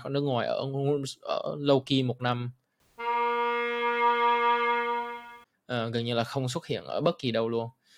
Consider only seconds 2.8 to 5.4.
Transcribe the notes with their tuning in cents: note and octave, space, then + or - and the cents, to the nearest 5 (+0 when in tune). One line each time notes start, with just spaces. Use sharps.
A#3 +35